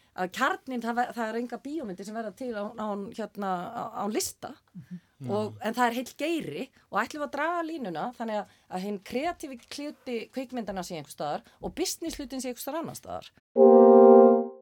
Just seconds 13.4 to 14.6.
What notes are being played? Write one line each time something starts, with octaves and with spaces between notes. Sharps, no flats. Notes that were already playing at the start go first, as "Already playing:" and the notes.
A#3 B3 G4 A#4 C5